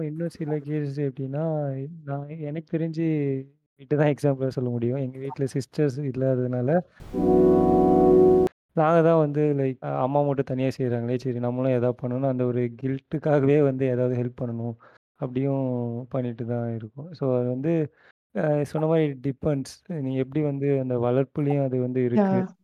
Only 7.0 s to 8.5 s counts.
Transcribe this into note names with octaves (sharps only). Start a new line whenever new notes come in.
F#2 E3 B3 D4 F#4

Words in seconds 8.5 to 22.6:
நாங்கள் தான் வந்து லைக் அம்மா மட்டும் தனியாக செய்கிறாங்களே சரி நம்மளும் எதாவது பண்ணணும். அந்த ஒரு கில்ட்டுக்காகவே வந்து ஏதாவது ஹெல்ப் பண்ணணும் அப்படியும் பண்ணிட்டு தான் இருக்கும். ஸோ அது வந்து சொன்ன மாதிரி டிபெண்ட்ஸ் நீங்கள் எப்படி வந்து அந்த வளர்ப்புலேயும் அது வந்து இருக்கு.